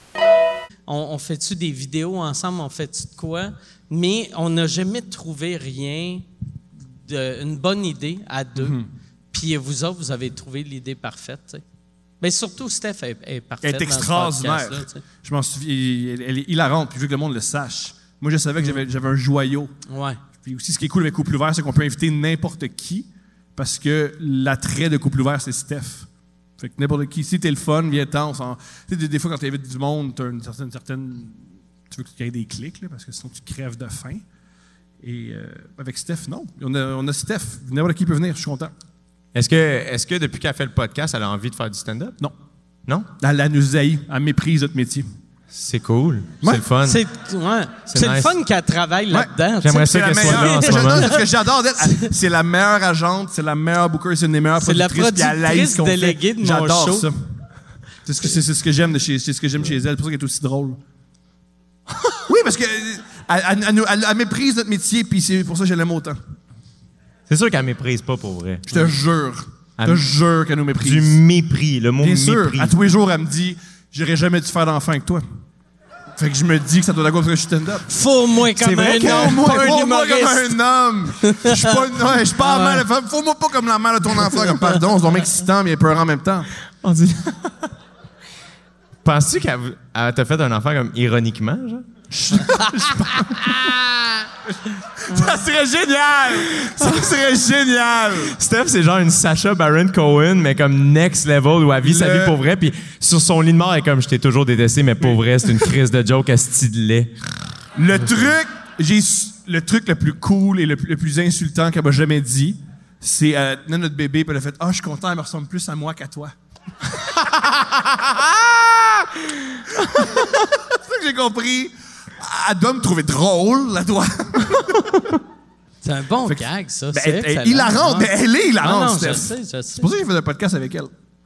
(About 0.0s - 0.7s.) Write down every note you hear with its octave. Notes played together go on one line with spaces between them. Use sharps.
B4 D#5 E5 B5